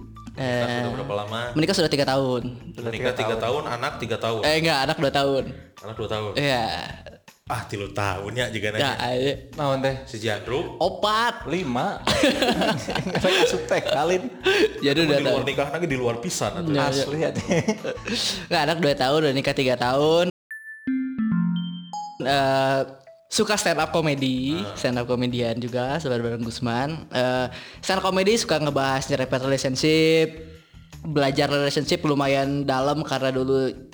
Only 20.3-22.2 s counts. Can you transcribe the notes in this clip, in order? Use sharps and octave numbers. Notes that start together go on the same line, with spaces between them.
A6
C4
A3
F3
G7
G#5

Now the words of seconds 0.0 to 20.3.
Menikah Eh, sudah berapa lama menikah sudah tiga tahun. menikah tiga tahun anak tiga tahun Eh enggak, anak 2 tahun. anak dua tahun Iya. ah tilu tahun ya juga Ya, nanya ayo. Naon teh? si Jandro Opat. Lima. Asup teh kalin. Jadi di udah luar tahu. nikah lagi di luar pisan atuh. Ya, Asli ya. Nggak, anak 2 tahun, udah nikah 3 tahun.